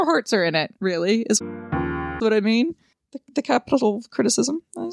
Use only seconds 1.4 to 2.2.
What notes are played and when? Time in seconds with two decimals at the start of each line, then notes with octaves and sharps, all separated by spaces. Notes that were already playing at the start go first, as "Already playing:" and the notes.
Already playing: G2 F3 A#3
1.72 D#2 C#3 F3